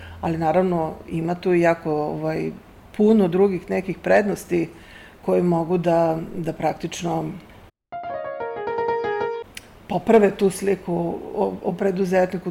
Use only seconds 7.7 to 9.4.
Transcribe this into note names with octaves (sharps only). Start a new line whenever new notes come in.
F5
F5
C#5
D#5
C#5
A#4
G#4
A#4
A#4
A#4
G#4
A#4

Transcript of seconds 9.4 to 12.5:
poprave tu sliku o, o preduzetniku.